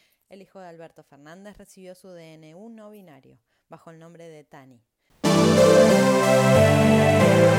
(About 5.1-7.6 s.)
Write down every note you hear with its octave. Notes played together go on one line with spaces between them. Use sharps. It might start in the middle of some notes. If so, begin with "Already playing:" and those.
G2 E3 A3 D5
C5
C3 G3 C5
E5
G2 D3 A3 E5
A2 E3 G3 C5